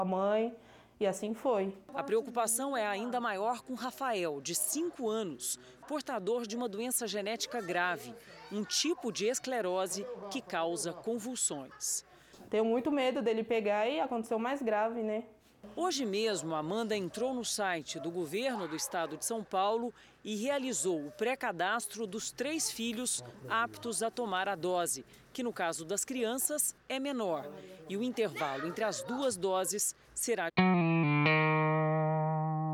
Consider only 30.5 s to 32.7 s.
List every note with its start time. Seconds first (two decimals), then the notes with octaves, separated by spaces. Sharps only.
30.58 F#3
30.74 F3
30.81 E3
31.03 D3
31.26 D#3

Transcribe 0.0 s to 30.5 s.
a mãe. E assim foi. A preocupação é ainda maior com Rafael, de 5 anos, portador de uma doença genética grave, um tipo de esclerose que causa convulsões. Tenho muito medo dele pegar e acontecer o mais grave, né? Hoje mesmo, Amanda entrou no site do governo do estado de São Paulo e realizou o pré-cadastro dos três filhos aptos a tomar a dose, que no caso das crianças é menor. E o intervalo entre as duas doses será